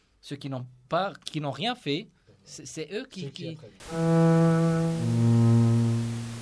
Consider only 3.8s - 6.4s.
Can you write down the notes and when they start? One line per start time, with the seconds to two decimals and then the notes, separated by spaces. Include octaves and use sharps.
3.91 E3
4.96 A#2